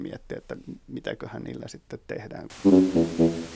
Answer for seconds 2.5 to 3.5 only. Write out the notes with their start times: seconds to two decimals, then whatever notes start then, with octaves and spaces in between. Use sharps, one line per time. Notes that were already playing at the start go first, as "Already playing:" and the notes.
2.65 G2
2.71 F#2
2.95 E2
3.19 E2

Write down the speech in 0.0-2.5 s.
miettiä, että mitäköhän niillä sitten tehdään,